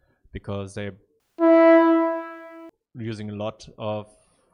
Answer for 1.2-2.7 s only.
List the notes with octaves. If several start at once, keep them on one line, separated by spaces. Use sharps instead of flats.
E4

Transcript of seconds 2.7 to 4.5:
using a lot of